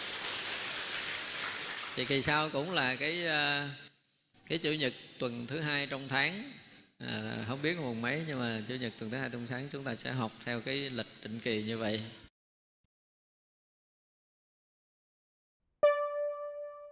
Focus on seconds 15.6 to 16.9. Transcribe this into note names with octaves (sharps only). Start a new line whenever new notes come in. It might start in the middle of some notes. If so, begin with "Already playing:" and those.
D5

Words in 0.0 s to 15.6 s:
Thì kỳ sau cũng là cái ờ, cái chủ nhật tuần thứ hai trong tháng. À, không biết mùng mấy nhưng mà chủ nhật tuần thứ hai trong tháng chúng ta sẽ học theo cái lịch định kỳ như vậy.